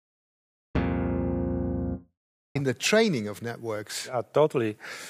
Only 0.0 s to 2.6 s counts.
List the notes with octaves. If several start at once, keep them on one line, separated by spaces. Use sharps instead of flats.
C2 F2 A#2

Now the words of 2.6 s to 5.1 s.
in the training of networks? Yeah, totally.